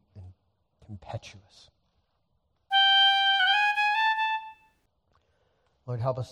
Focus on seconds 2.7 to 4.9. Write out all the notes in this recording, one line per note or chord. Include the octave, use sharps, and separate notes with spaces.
G5
F#5
G5
G#5
G#5
A5
A5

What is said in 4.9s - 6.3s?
Lord, help us